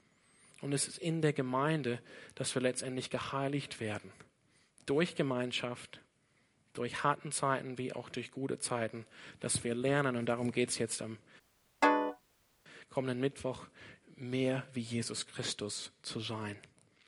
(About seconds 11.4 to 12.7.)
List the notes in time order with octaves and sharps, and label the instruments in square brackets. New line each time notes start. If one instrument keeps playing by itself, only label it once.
[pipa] G#3 D4 F#4 B4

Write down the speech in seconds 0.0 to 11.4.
Und es ist in der Gemeinde, dass wir letztendlich geheiligt werden. Durch Gemeinschaft, durch harten Zeiten wie auch durch gute Zeiten, dass wir lernen, und darum geht es jetzt am